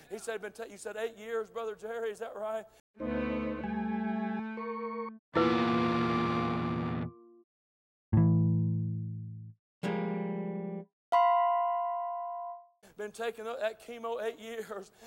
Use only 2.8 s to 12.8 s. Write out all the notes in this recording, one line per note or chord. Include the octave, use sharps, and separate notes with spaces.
D2 A3 B3 D#4 C5
G3 A3 G#5
A#4 C#6
E2 A#2 A#3 B3 E4 F4 B4 D6
A2 E3
F3 G3 G#3 A#3
F5 B5 C6